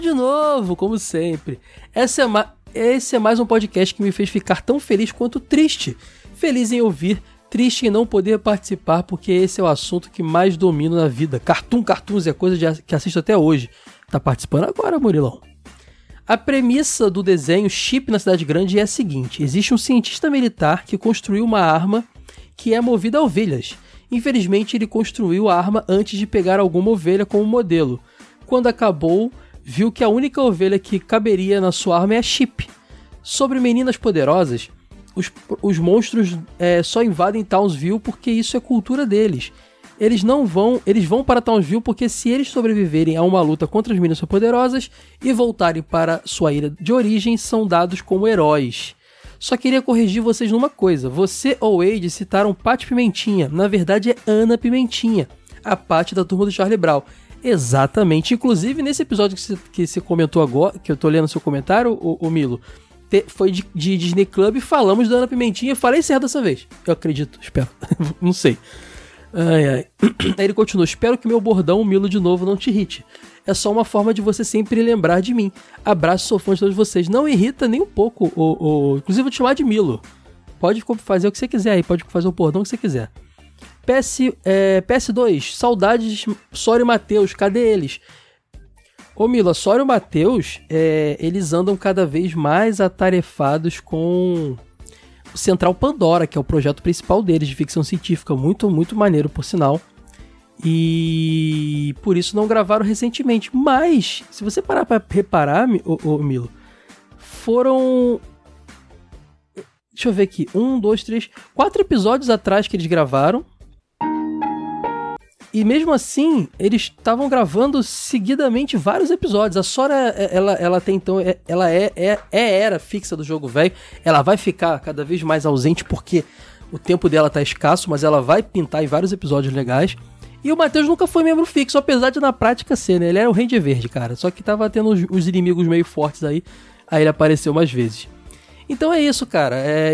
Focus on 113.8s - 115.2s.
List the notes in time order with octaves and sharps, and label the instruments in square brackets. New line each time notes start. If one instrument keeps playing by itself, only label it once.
[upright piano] D#2 D#3 A#5
G#5
A#4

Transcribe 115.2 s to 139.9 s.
E mesmo assim, eles estavam gravando seguidamente vários episódios. A Sora, é, ela, ela tem então. É, ela é, é, é era fixa do jogo velho. Ela vai ficar cada vez mais ausente porque o tempo dela tá escasso, mas ela vai pintar em vários episódios legais. E o Matheus nunca foi membro fixo, apesar de na prática ser, né? Ele era o Ranger Verde, cara. Só que tava tendo os, os inimigos meio fortes aí. Aí ele apareceu mais vezes. Então é isso, cara. É,